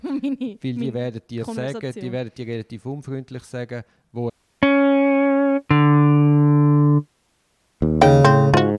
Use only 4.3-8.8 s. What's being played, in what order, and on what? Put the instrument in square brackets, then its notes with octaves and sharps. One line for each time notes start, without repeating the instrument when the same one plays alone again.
[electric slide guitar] C#4
D3
[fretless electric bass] D#2
[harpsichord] C#3 [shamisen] D#4 G5
[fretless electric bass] A2 [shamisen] C4
[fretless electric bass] G#2 [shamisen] F4 F#4